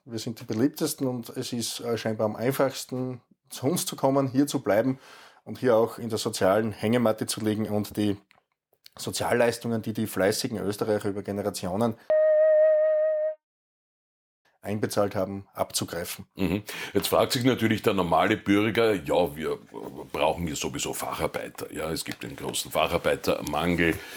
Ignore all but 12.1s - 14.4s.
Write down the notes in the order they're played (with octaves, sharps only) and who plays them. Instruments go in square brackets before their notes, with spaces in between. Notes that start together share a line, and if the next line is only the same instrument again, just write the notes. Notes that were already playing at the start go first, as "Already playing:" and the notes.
Already playing: [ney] D#5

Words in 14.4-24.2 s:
einbezahlt haben, abzugreifen. Mhm. Jetzt fragt sich natürlich der normale Bürger, ja, wir brauchen ja sowieso Facharbeiter. Ja, es gibt einen großen Facharbeitermangel.